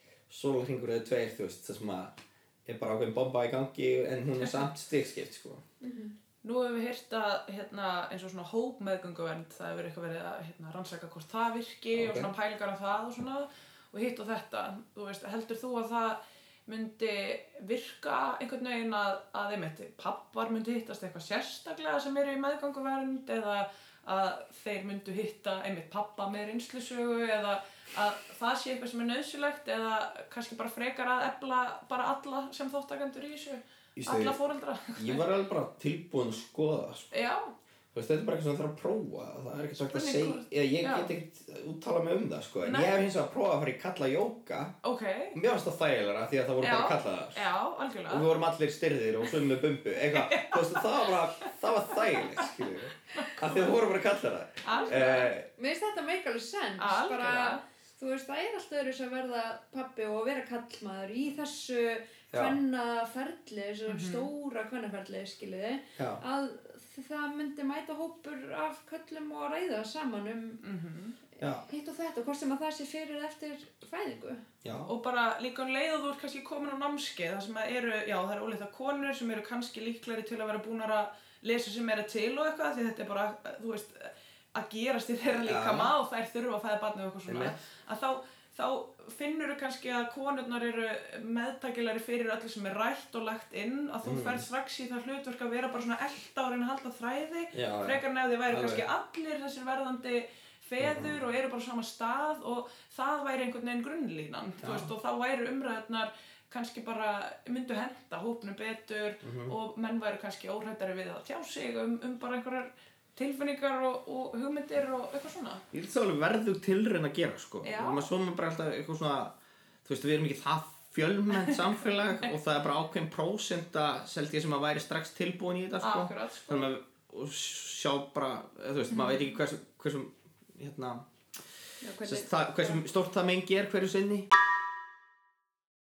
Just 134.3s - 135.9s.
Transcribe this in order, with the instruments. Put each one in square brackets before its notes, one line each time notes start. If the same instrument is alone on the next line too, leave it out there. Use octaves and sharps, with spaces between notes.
[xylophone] B5 D6 E6 G#6 A#6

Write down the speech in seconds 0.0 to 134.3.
sólhringur eða tveir, þú veist, það sem að er bara ákveðin bomba í gangi en hún er samt stigskipt, sko Nú hefur við heyrt að hérna, eins og svona hópmeðgönguvernd, það hefur eitthvað verið að hérna, rannsaka hvort það virki Ok. og svona pælingar á það og svona og hitt og þetta. Þú veist, heldur þú að það myndi virka einhvern veginn að, að einmitt pappar myndi hittast eitthvað sérstaklega sem eru í meðgönguvernd eða að þeir myndu hitta einmitt pappa með reynslusögu eða að það sé eitthvað sem er nöðsilegt eða kannski bara frekar að efla bara alla sem þáttakendur í þessu, alla fóreldra. ég var alveg bara tilbúin að skoða sko. Já, veist, þetta er bara eitthvað sem það þarf að prófa. Það er ekki sagt að segja, eða ég Já. get ekkert úttala mig um það sko. en ég hef hins vegar að prófa að fara í kalla jóka ok. mér fannst það þægilega því að það voru Já. bara kallaðar. Já, og við vorum allir styrðir og svömmu bumbu. Eitthvað, þú veist, það var bara það var þægilegt, skilju af því að voru bara kallaðar. Eh, Mér finnst þetta make alveg sens, bara, þú veist, það er alltaf öðru sem verða pappi og vera kallmaður í þessu Já. kvennaferli, þessu stóra kvennaferli, skiljiði, já, að það myndi mæta hópur af köllum og ræða saman um Mhm. já, hitt og þetta, hvort sem að það sé fyrir eftir fæðingu. já Og bara líka um leið og þú ert kannski komin á námskeið þar sem að eru, já það eru óleita konur sem eru kannski líklari til að vera búnar að lesa sem meira til og eitthvað því þetta er bara, þú veist, að gerast í þeirra líka maður og þær þurfa að fæða barnið og eitthvað svona að þá, þá finnur þú kannski að konurnar eru meðtækilari fyrir öllu sem er rætt og lagt inn að þú Mm. ferð strax í það hlutverk að vera bara svona reyna að halda þræði Já, frekar en ef þið væri Alveg. kannski allir þessir verðandi feður og eru bara sama stað og það væri einhvern veginn grunnlínan veist, og þá væri umræðnar kannski bara myndu henda hópnum betur Mhm. og menn væri kannski óhrættari við að tjá sig um, um bara einhverjar tilfinningar og, og hugmyndir og eitthvað svona? Ég vil það alveg verðu tilraun að gera sko. Svona þú veist, við erum ekki það fjölmennt samfélag og það er bara ákveðin prósenta seldi ég sem að væri strax tilbúin í þetta sko. Akkurat sko. þannig að sjá bara, þú veist, maður veit ekki hversu, hversu hérna, hversu stórt það mengi er hverju sinni.